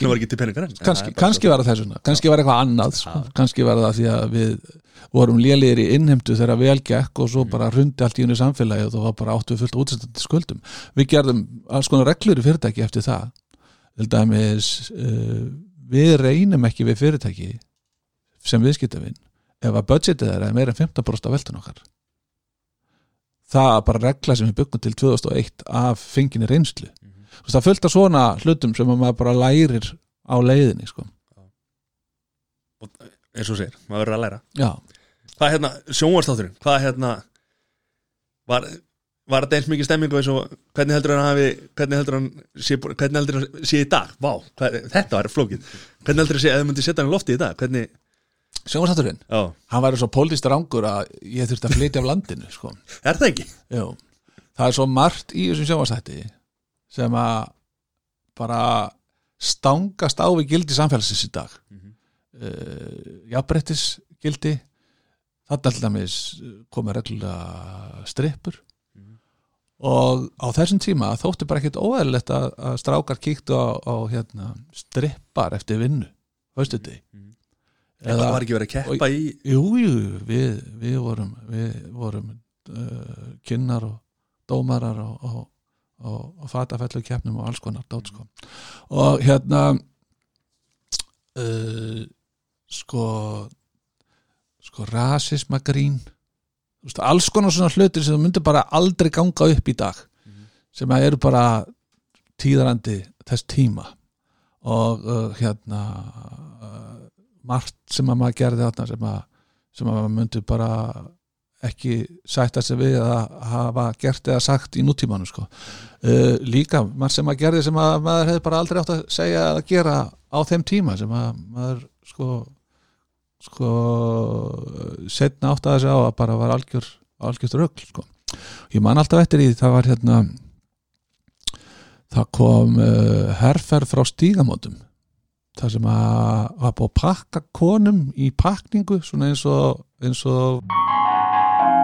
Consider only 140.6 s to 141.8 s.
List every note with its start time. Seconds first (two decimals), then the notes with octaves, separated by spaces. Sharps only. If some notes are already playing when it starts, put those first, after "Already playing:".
Already playing: G#1 G#2 F#3
140.70 A#5 C#6
140.87 G#5 C6
141.05 F#5 A#5
141.33 G#5 C6
141.59 F3 C4 D#4 F5 G#5